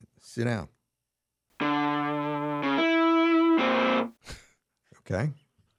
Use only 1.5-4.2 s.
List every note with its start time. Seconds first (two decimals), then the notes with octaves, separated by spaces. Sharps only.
1.61 D3
2.63 C#3
2.78 E4
3.59 A#2 C4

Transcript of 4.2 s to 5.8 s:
okay.